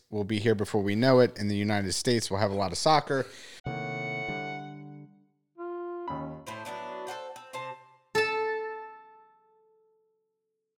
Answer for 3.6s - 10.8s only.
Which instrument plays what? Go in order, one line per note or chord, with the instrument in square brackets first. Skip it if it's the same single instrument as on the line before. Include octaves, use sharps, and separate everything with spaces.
[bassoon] A2 [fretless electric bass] C3 D#3 A#3 [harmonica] F#5
[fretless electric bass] D3 G3
[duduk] F4
[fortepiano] D#2 B5 [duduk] C#4
[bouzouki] A2 E4 C5
F#3 B3 D4 E4
A4 C5 F#5 G5
C4
C3 C5 A5
[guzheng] A4 A5